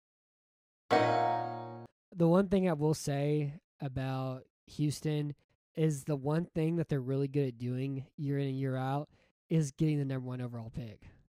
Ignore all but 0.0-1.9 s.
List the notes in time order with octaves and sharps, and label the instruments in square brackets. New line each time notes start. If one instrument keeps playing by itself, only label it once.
[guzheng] A#2 A#3 [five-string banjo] C#4 D#4 [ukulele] A#4 E5 F#5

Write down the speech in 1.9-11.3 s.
The one thing I will say about Houston is the one thing that they're really good at doing year in and year out is getting the number one overall pick.